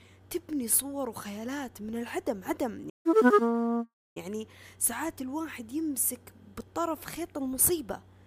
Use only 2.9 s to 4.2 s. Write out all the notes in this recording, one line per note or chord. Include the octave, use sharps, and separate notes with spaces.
E4
A4
B3
G#4
A#3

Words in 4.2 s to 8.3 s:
يعني ساعات الواحد يمسك بالطرف خيط المصيبة